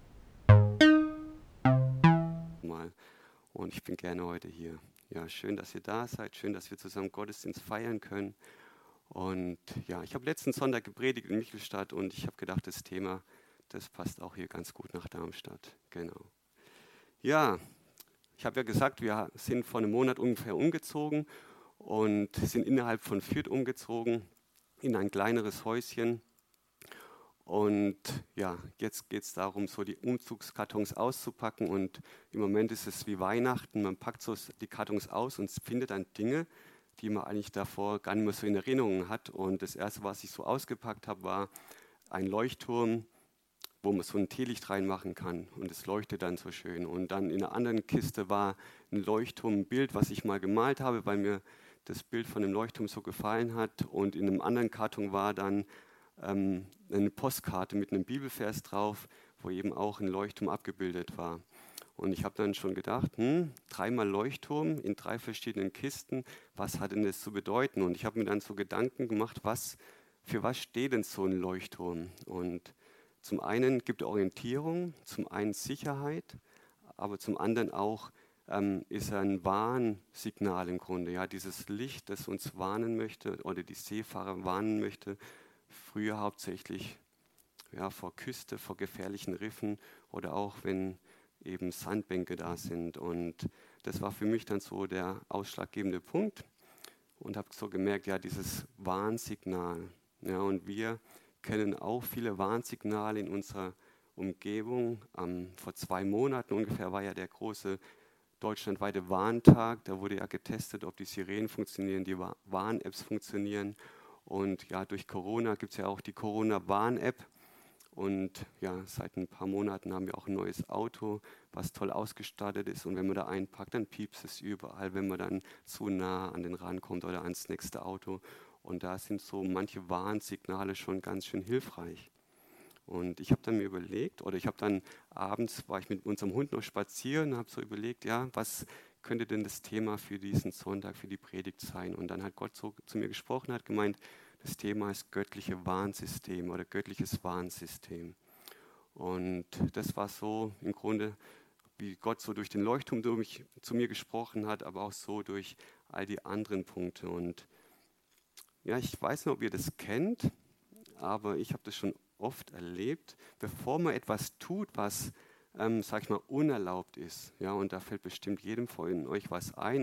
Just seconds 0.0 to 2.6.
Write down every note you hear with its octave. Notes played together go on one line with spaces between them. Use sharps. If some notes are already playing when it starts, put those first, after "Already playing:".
G#2
D#4
C3
E3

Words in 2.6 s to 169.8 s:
Mal. Und ich bin gerne heute hier. Ja, schön, dass ihr da seid. Schön, dass wir zusammen Gottesdienst feiern können. Und ja, ich habe letzten Sonntag gepredigt in Michelstadt und ich habe gedacht, das Thema, das passt auch hier ganz gut nach Darmstadt. Genau. Ja, ich habe ja gesagt, wir sind vor einem Monat ungefähr umgezogen und sind innerhalb von Fürth umgezogen in ein kleineres Häuschen. Und ja, jetzt geht es darum, so die Umzugskartons auszupacken. Und im Moment ist es wie Weihnachten. Man packt so die Kartons aus und findet dann Dinge, die man eigentlich davor gar nicht mehr so in Erinnerung hat. Und das Erste, was ich so ausgepackt habe, war ein Leuchtturm, wo man so ein Teelicht reinmachen kann und es leuchtet dann so schön. Und dann in einer anderen Kiste war ein Leuchtturm, ein Bild, was ich mal gemalt habe, weil mir das Bild von dem Leuchtturm so gefallen hat. Und in einem anderen Karton war dann ähm, eine Postkarte mit einem Bibelvers drauf, wo eben auch ein Leuchtturm abgebildet war. Und ich habe dann schon gedacht, hm, dreimal Leuchtturm in drei verschiedenen Kisten, was hat denn das zu bedeuten? Und ich habe mir dann so Gedanken gemacht, was, für was steht denn so ein Leuchtturm? Und zum einen gibt er Orientierung, zum einen Sicherheit, aber zum anderen auch ähm, ist ein Warnsignal im Grunde. Ja, dieses Licht, das uns warnen möchte oder die Seefahrer warnen möchte, früher hauptsächlich ja, vor Küste, vor gefährlichen Riffen oder auch wenn eben Sandbänke da sind. Und das war für mich dann so der ausschlaggebende Punkt und habe so gemerkt, ja, dieses Warnsignal. Ja, und wir kennen auch viele Warnsignale in unserer Umgebung. Ähm, vor zwei Monaten ungefähr war ja der große deutschlandweite Warntag. Da wurde ja getestet, ob die Sirenen funktionieren, die Warn-Apps funktionieren. Und ja, durch Corona gibt es ja auch die Corona-Warn-App. Und ja, seit ein paar Monaten haben wir auch ein neues Auto, was toll ausgestattet ist. Und wenn man da einpackt, dann piepst es überall, wenn man dann zu nah an den Rand kommt oder ans nächste Auto. Und da sind so manche Warnsignale schon ganz schön hilfreich. Und ich habe dann mir überlegt, oder ich habe dann abends, war ich mit unserem Hund noch spazieren, habe so überlegt, ja, was könnte denn das Thema für diesen Sonntag, für die Predigt sein? Und dann hat Gott so zu mir gesprochen, hat gemeint, das Thema ist göttliche Warnsystem oder göttliches Warnsystem. Und das war so im Grunde, wie Gott so durch den Leuchtturm durch, zu mir gesprochen hat, aber auch so durch all die anderen Punkte. Und ja, ich weiß nicht, ob ihr das kennt, aber ich habe das schon oft erlebt, bevor man etwas tut, was, ähm, sag ich mal, unerlaubt ist. Ja, und da fällt bestimmt jedem von euch was ein.